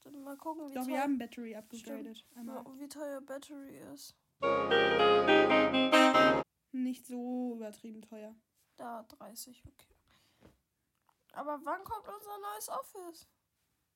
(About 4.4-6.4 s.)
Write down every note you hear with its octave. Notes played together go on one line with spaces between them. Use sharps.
F2 C#3 F3 G#3 A#4 C#5
G4 A#4
A#4
F4 G#4
D#4 G4
C4 D#4
C4
C4 D#4
D#2 C#3 F3 C4 D#4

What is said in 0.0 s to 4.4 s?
Und mal gucken, wie Doch, teuer, wir haben Battery upgegradet. Einmal. ja, wie teuer Battery ist.